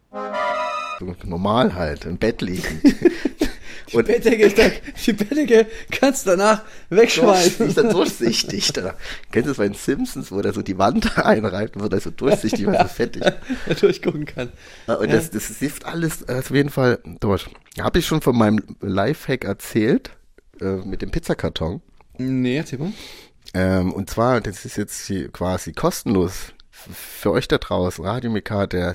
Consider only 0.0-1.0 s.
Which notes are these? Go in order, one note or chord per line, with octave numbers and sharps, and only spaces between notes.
G#3 C4
D5 D#5 F5 B5
D#6 E6